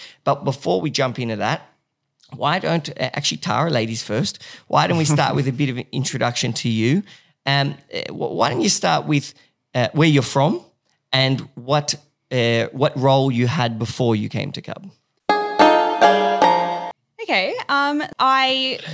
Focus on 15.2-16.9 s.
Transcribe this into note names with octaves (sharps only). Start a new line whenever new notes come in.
G#4
D#4 F4 A4
G3 G#4 F5 G5
F3 A#5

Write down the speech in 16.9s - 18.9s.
Okay. Um, I